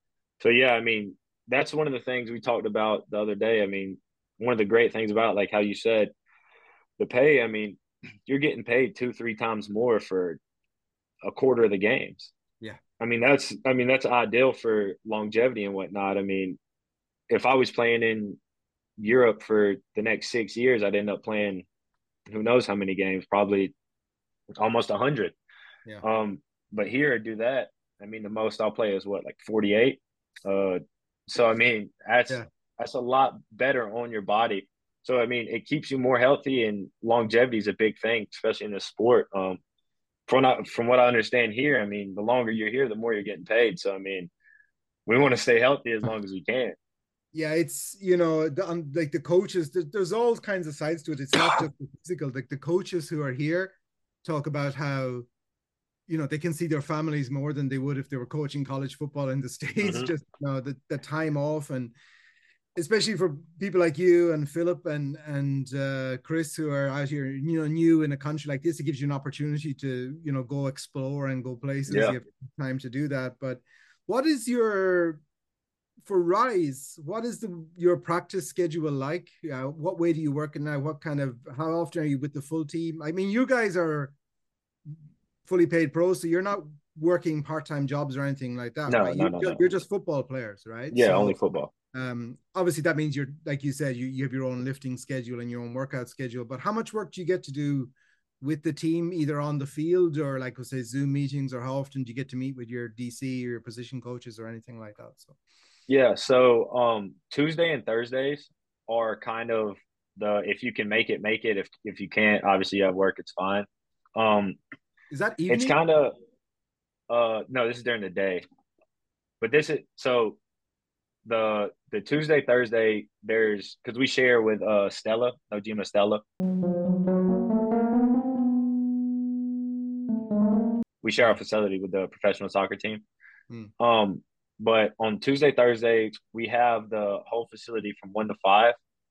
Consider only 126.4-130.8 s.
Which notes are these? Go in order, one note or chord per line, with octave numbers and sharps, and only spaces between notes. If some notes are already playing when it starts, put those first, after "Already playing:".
Already playing: F#3
F3
F#3
F#3
A#3
A3
A#3
B3
C4
B3
A3
G#3
A3
A#3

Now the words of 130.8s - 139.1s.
we share our facility with the professional soccer team. Hmm. Um, but on Tuesday Thursday we have the whole facility from one to five,